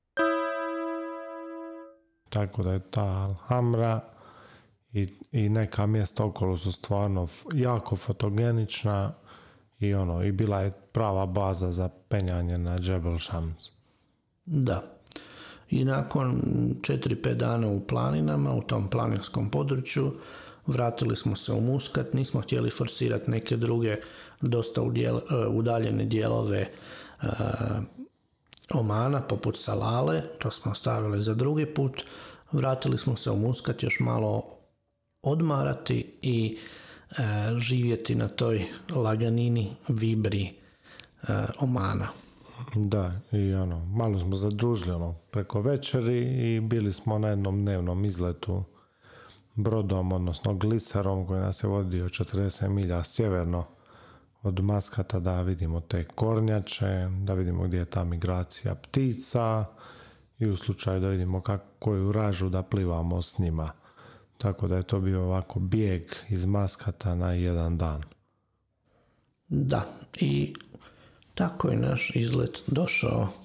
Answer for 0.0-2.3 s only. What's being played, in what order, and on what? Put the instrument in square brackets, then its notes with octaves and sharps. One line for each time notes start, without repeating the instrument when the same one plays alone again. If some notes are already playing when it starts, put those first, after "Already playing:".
[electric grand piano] E4 G6 [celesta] C#5 D#6 E6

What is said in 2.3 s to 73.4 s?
Tako da je ta Alhamra i, i neka mjesta okolo su stvarno jako fotogenična i ono, i bila je prava baza za penjanje na Jebel Shams. Da. I nakon 4-5 dana u planinama, u tom planinskom području, vratili smo se u Muskat, nismo htjeli forsirati neke druge dosta e, udaljene dijelove e, Omana, poput Salale, to smo ostavili za drugi put. Vratili smo se u Muskat još malo odmarati i e, živjeti na toj laganini vibri e, Omana. Da, i ono, malo smo zadružili ono, preko večeri i bili smo na jednom dnevnom izletu brodom, odnosno gliserom koji nas je vodio 40 milja sjeverno od Maskata da vidimo te kornjače, da vidimo gdje je ta migracija ptica i u slučaju da vidimo kako, koju ražu da plivamo s njima. Tako da je to bio ovako bijeg iz Maskata na jedan dan. Da, i tako je naš izlet došao